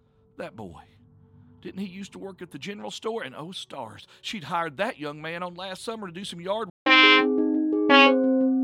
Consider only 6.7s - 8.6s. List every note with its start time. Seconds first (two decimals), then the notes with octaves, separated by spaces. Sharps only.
6.86 C4 D#4
7.03 G#4
7.20 C4
7.38 D#4
7.54 D#4
7.73 G#4
7.89 C4 C#4
8.06 C5
8.24 C4
8.41 C4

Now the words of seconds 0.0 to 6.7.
that boy. Didn't he used to work at the general store? And oh, stars, she'd hired that young man on last summer to do some yard